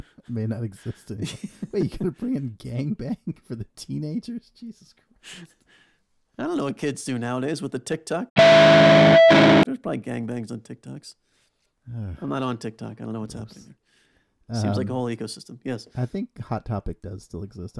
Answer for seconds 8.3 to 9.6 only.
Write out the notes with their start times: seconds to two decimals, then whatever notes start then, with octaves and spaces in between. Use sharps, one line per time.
8.38 D#3 G#3 C#4 E4 E5
9.30 D#3 G#3 C#4 E4